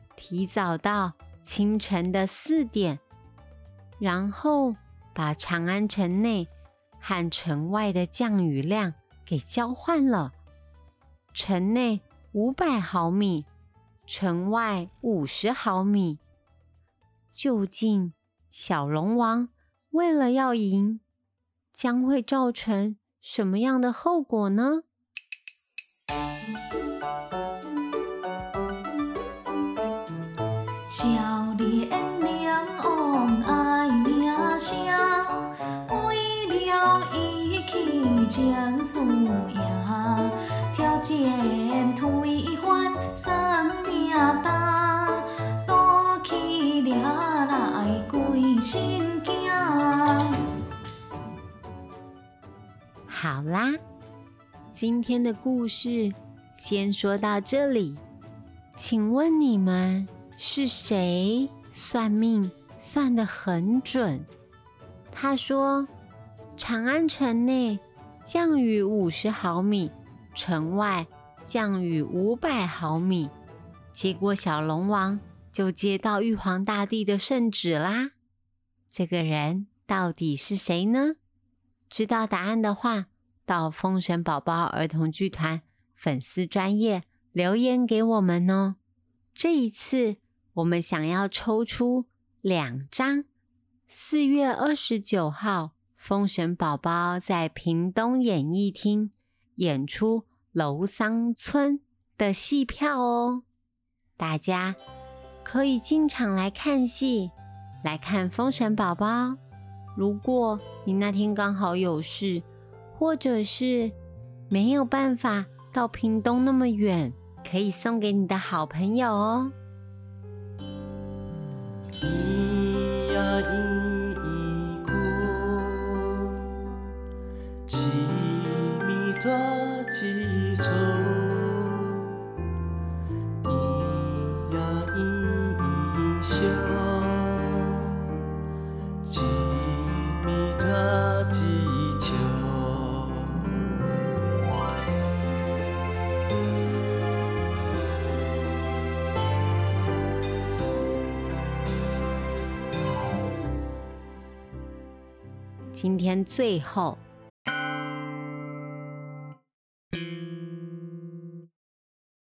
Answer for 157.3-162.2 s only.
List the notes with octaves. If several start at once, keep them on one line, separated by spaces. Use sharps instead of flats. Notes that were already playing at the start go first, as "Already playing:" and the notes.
D3 C4 G5 F#6
E3 F3